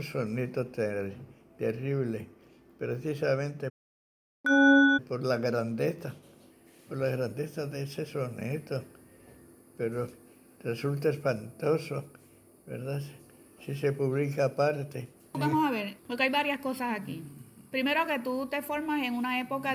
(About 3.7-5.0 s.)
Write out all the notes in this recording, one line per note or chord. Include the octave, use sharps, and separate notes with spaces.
C#4 F#6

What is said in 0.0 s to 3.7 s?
sonido terrible, precisamente